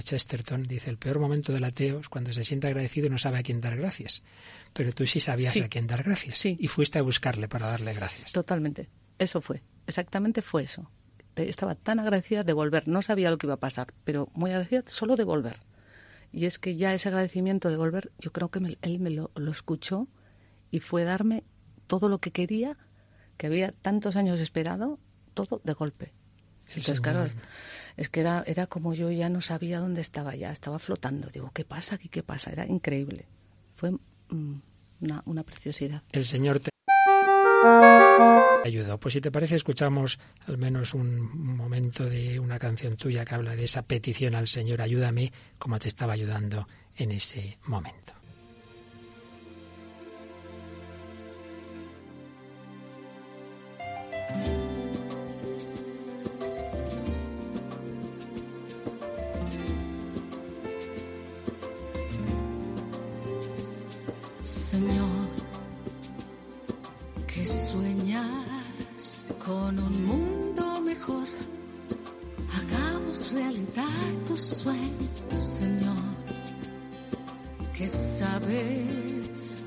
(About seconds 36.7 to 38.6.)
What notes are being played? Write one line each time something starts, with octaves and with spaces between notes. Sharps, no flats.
G5
G4
G4
A#4
A#3
C#5
G4
A#3
C5